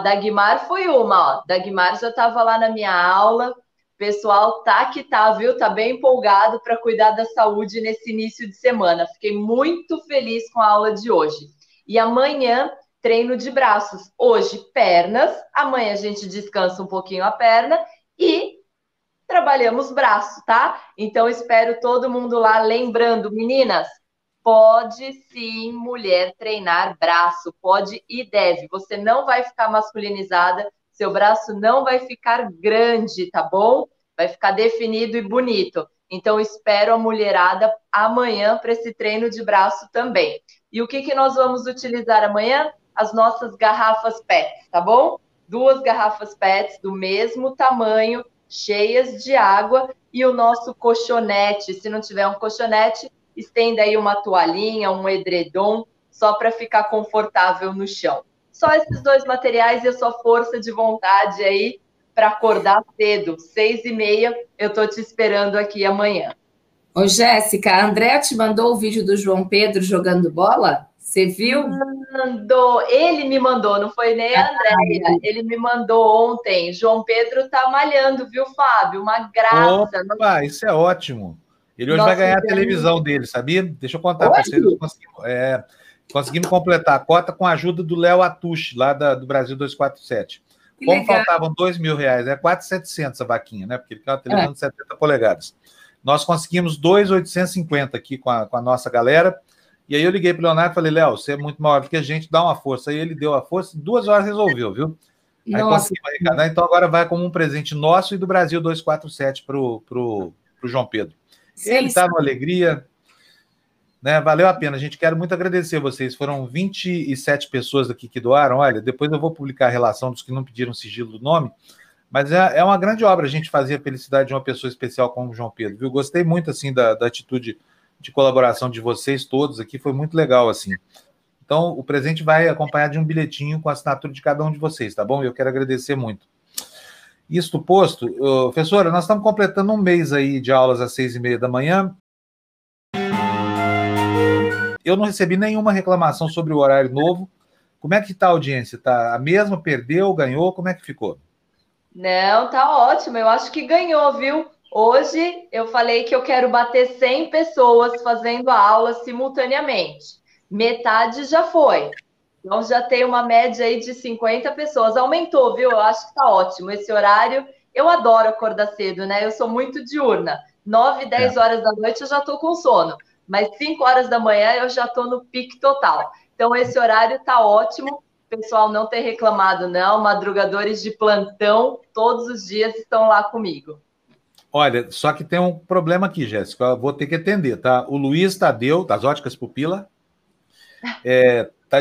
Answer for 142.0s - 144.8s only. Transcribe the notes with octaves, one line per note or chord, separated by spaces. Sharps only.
G3 F#5
G#2 G#3 A5
F5
A#5
A#4
F#6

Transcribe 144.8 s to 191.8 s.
Eu não recebi nenhuma reclamação sobre o horário novo. Como é que está a audiência? Está a mesma? Perdeu? Ganhou? Como é que ficou? Não, tá ótimo. Eu acho que ganhou, viu? Hoje eu falei que eu quero bater 100 pessoas fazendo a aula simultaneamente. Metade já foi. Então já tem uma média aí de 50 pessoas. Aumentou, viu? Eu acho que tá ótimo. Esse horário eu adoro acordar cedo, né? Eu sou muito diurna. 9, 10 é. horas da noite eu já estou com sono, mas 5 horas da manhã eu já estou no pique total. Então, esse horário está ótimo. O pessoal não tem reclamado, não. Madrugadores de plantão, todos os dias estão lá comigo. Olha, só que tem um problema aqui, Jéssica. Eu vou ter que atender, tá? O Luiz Tadeu, das Óticas Pupila, é, tá